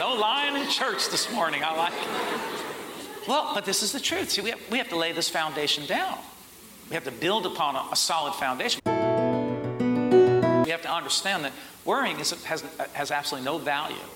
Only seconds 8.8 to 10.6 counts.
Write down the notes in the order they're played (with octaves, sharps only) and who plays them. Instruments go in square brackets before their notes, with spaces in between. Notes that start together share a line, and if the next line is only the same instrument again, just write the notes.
[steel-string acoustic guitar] B2 E4 A4
B2
B3
D4
B2
B2
B3
D4
B2 F#4
B2
B3 E4